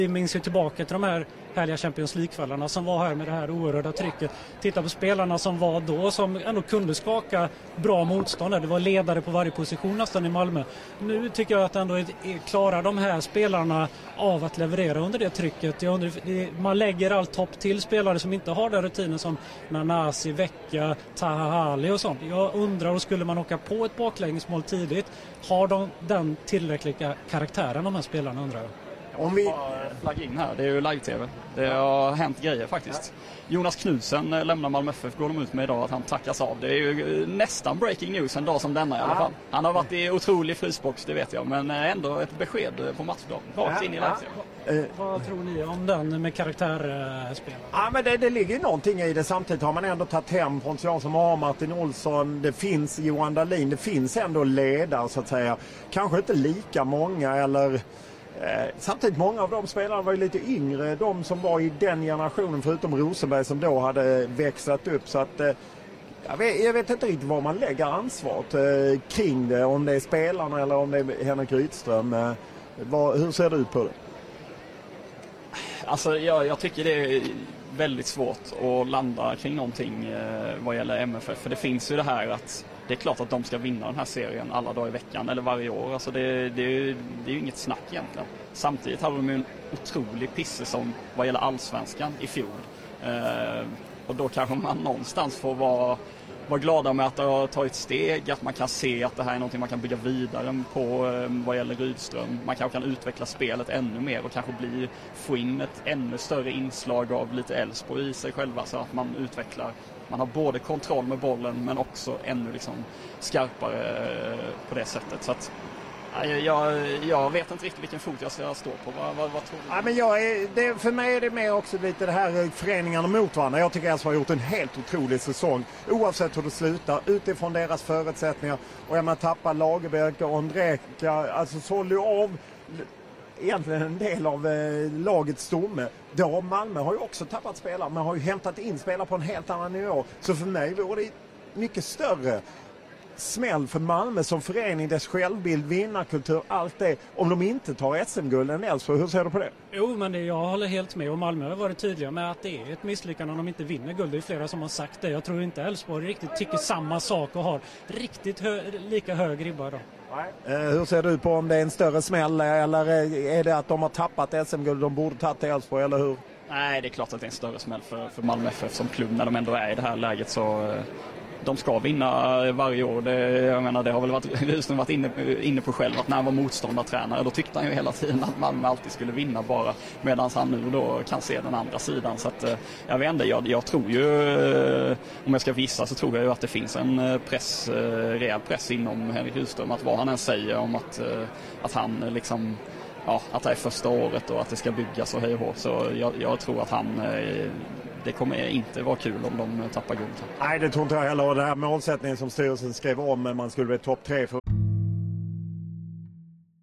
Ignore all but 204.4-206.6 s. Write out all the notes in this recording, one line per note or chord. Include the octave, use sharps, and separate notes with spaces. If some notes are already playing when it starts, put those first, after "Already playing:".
G#2 E3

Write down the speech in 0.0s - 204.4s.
Vi minns ju tillbaka till de här härliga Champions League-kvällarna som var här med det här oerhörda trycket. Titta på spelarna som var då som ändå kunde skaka bra motstånd. Det var ledare på varje position nästan i Malmö. Nu tycker jag att ändå klarar de här spelarna av att leverera under det trycket. Undrar, man lägger allt topp till spelare som inte har den rutinen som Nanasi, Vecka, Tahali och sånt. Jag undrar, och skulle man åka på ett baklängesmål tidigt, har de den tillräckliga karaktären de här spelarna undrar jag? Om vi... Flagga in här, det är ju live-tv. Det har hänt grejer faktiskt. Jonas Knudsen eh, lämnar Malmö FF går de ut med idag att han tackas av. Det är ju eh, nästan breaking news en dag som denna i alla fall. Han har varit i otrolig frysbox, det vet jag. Men eh, ändå ett besked på matchdag. Rakt in i live uh, Vad tror ni om den med karaktärspel? Ja men det, det ligger någonting i det. Samtidigt har man ändå tagit hem sådana som har Martin Olsson. Det finns Johan Dahlin. Det finns ändå ledare så att säga. Kanske inte lika många eller Eh, samtidigt många av de spelarna var ju lite yngre. De som var i den generationen förutom Rosenberg som då hade växlat upp. Så att, eh, jag, vet, jag vet inte riktigt var man lägger ansvaret eh, kring det. Om det är spelarna eller om det är Henrik Rydström. Eh, hur ser du ut på det? Alltså jag, jag tycker det är väldigt svårt att landa kring någonting eh, vad gäller MFF. För det finns ju det här att det är klart att de ska vinna den här serien alla dagar i veckan eller varje år. Alltså det, det, det är ju inget snack egentligen. Samtidigt hade de ju en otrolig pissäsong vad gäller allsvenskan i fjol. Eh, och då kanske man någonstans får vara, vara glada med att det har tagit steg, att man kan se att det här är någonting man kan bygga vidare på eh, vad gäller Rydström. Man kanske kan utveckla spelet ännu mer och kanske bli, få in ett ännu större inslag av lite Elfsborg i sig själva så att man utvecklar man har både kontroll med bollen men också ännu liksom skarpare eh, på det sättet. Så att, jag, jag, vet inte riktigt vilken fot jag ska stå på. Vad, vad, vad tror du? Ja, men jag är, det, för mig är det mer också lite det här eh, föreningarna mot varandra. Jag tycker Elfsborg har gjort en helt otrolig säsong. Oavsett hur det slutar. Utifrån deras förutsättningar. Och jag menar tappa Lagerbäck och Ondrejka. Alltså sålde av egentligen en del av eh, lagets stomme. Då Malmö har ju också tappat spelare men har ju hämtat in spelare på en helt annan nivå. Så för mig vore det mycket större smäll för Malmö som förening, dess självbild, vinnarkultur, allt det. Om de inte tar SM-guld än Elfsborg, hur ser du på det? Jo, men det, jag håller helt med och Malmö har varit tydliga med att det är ett misslyckande om de inte vinner guld. Det är flera som har sagt det. Jag tror inte Elfsborg riktigt tycker samma sak och har riktigt hö lika hög ribba idag. Eh, hur ser du på om det är en större smäll eller är det att de har tappat SM-guld de borde tagit till Elfsborg, eller hur? Nej, det är klart att det är en större smäll för, för Malmö FF som klubb när de ändå är i det här läget. Så eh, de ska vinna eh, varje år. Det, jag menar, det har väl varit, Rydström varit inne, inne på själv att när han var motståndartränare då tyckte han ju hela tiden att Malmö alltid skulle vinna bara. Medan han nu då kan se den andra sidan. Så att, eh, jag vet inte, jag, jag tror ju, eh, om jag ska visa så tror jag ju att det finns en press, rejäl press inom Henrik Rydström. Att vad han än säger om att, att han liksom ja, att det är första året och att det ska byggas och hej och hå. Så jag, jag tror att han det kommer inte vara kul om de tappar guld. Nej, det tror inte jag heller. Och den här målsättningen som styrelsen skrev om, eh, man skulle bli topp tre för